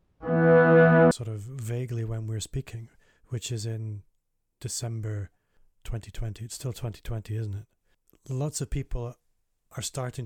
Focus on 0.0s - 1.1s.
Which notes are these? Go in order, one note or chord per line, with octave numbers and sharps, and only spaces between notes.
E3 B3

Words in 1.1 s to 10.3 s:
sort of vaguely when we're speaking, which is in December 2020. It's still 2020, isn't it? Lots of people are starting